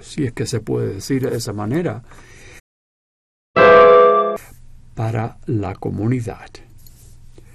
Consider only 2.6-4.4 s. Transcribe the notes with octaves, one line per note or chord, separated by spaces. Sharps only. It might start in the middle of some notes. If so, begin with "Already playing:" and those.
F3 G#3 F4 B4 C5 E5 D6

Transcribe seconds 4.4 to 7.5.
para la comunidad.